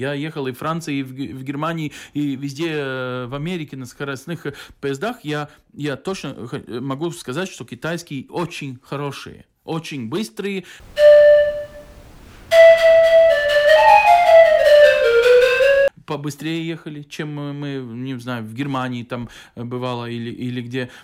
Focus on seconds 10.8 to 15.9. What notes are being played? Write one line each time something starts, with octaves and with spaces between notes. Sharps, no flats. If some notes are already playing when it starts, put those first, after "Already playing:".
D5
E5
E5
E5
D5
D5
D#5
A5
G#5
F5
E5
D#5
C#5
D5
C5
A#4
B4
C5
C#5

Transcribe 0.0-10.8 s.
Я ехал и в Франции, и в Германии, и везде в Америке Америке на скоростных поездах, я, я точно могу сказать, что китайские очень хорошие очень быстрые,